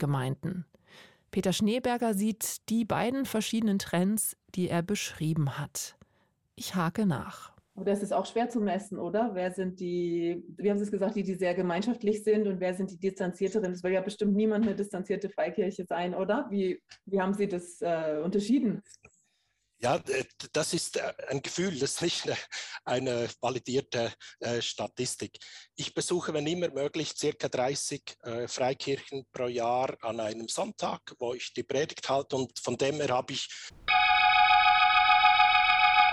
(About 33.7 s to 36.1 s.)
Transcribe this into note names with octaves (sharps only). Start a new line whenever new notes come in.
F#5 G#5 D#6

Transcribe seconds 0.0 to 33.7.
Gemeinden. Peter Schneeberger sieht die beiden verschiedenen Trends, die er beschrieben hat. Ich hake nach. Aber das ist auch schwer zu messen, oder? Wer sind die, wie haben Sie es gesagt, die, die sehr gemeinschaftlich sind und wer sind die distanzierteren? Das will ja bestimmt niemand eine distanzierte Freikirche sein, oder? Wie, wie haben Sie das äh, unterschieden? Ja, das ist äh, ein Gefühl, das ist nicht eine, validierte äh, Statistik. Ich besuche, wenn immer möglich, circa 30 äh, Freikirchen pro Jahr an einem Sonntag, wo ich die Predigt halte und von dem her habe ich